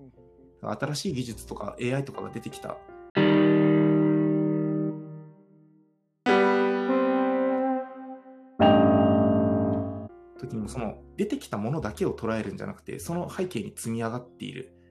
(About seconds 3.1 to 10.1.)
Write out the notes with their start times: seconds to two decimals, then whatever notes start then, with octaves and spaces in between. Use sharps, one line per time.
3.17 D#3 G3
6.26 G3 B3
6.88 C4
8.59 A1 G2 A3 D#5 G5 F7